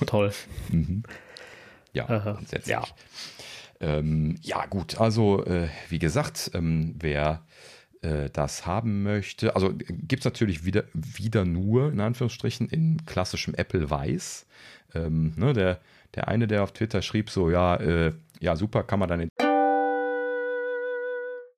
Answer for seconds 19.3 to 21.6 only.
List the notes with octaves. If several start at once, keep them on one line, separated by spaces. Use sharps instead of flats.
D4 B4 D5 G5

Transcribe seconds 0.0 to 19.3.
Toll. Mhm. Ja, grundsätzlich. Ja. Ähm, ja, gut. Also, äh, wie gesagt, ähm, wer äh, das haben möchte, also gibt es natürlich wieder, wieder nur, in Anführungsstrichen, in klassischem Apple Weiß. Ähm, ne, der der eine, der auf Twitter schrieb so, ja, äh, ja, super, kann man dann in